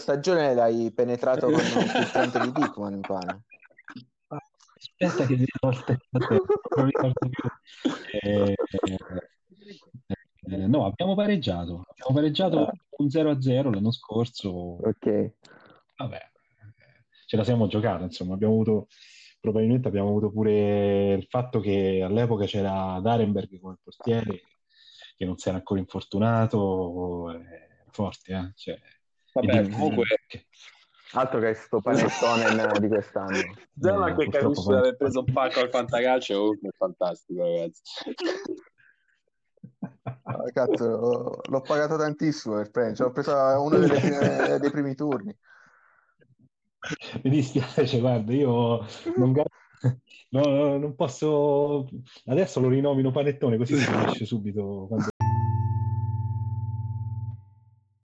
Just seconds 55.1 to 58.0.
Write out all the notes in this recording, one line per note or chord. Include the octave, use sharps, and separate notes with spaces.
G2 A#2 A5